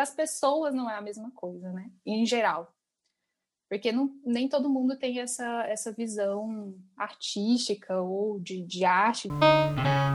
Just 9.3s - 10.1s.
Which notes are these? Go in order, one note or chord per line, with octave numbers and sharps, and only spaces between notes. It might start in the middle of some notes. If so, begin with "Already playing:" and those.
Already playing: D3
D#4
C3
C#3 C#4